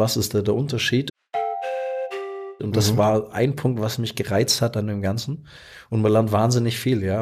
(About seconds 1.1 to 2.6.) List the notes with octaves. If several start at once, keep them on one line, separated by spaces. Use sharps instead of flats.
A4 F5 G5
C5
G4